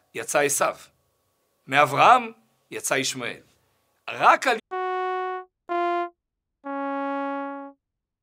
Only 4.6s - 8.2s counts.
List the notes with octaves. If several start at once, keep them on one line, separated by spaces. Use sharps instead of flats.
F#4
F4
C#4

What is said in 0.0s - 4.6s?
יצא עשיו, מאברהם יצא ישמעאל. רק על